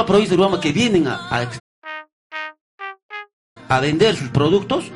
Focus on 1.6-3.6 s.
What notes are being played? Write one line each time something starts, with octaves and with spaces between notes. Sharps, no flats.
D#4
D#4
G4
G#4